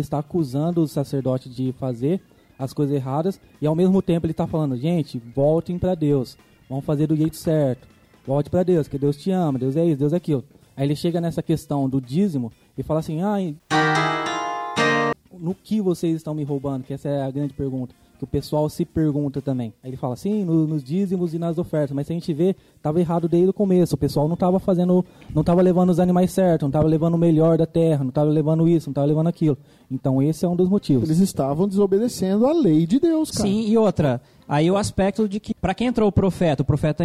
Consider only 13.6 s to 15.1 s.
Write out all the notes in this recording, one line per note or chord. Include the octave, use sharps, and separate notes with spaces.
D#3 F#4 G4 A#4 B5
E4 G#4
F4
D3 A#3 C5 D#5 A#5